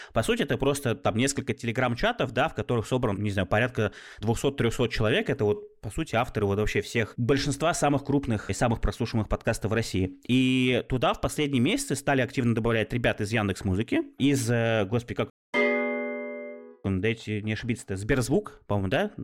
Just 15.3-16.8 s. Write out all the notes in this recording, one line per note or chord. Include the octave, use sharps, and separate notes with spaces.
B3 F#4 G#4 D5 C7 G7